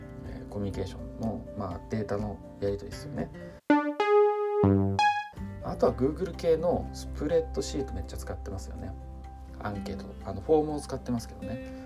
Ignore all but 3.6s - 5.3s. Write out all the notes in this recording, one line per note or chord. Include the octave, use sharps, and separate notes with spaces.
D4
G#4
G2
G#5